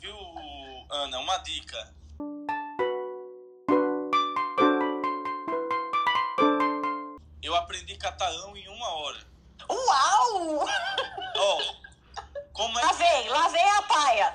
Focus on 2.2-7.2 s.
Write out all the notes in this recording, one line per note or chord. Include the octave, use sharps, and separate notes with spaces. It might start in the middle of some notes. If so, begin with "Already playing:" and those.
Already playing: D4
A5
F#4 B4 B5
D4 F#4 B4 C6
D6
C6
D4 F#4 A4 C5 D6
B5
C6
C6
E4 B4 C6
C6
D6
B5
C6
D4 A4 C5 D6
C6
C6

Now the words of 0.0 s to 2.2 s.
viu, Ana? Uma dica.